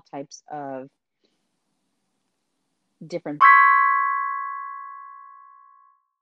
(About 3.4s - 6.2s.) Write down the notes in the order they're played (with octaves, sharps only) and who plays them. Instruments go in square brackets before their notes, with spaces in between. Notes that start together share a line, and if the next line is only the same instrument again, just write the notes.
[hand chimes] C6 C#6 E6 G6 G#6 B6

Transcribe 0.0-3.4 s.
types of different